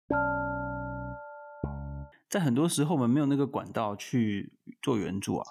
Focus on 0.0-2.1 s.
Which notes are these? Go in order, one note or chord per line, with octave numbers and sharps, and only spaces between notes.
B1 C#4 D5 A5 F6
C#2